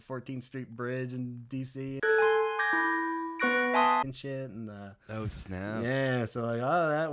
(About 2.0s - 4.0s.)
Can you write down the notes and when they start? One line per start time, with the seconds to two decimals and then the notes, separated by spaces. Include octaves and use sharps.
2.03 A4 F#6 G#6
2.18 G#5 C6
2.59 D6 G6 G#6 A#6
2.73 E4
3.40 B3 B4 C#6 F#6 A#6 D7
3.74 E5 G#5 A5 C6 D#6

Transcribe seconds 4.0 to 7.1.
and shit, and uh, oh snap! yeah, so like all that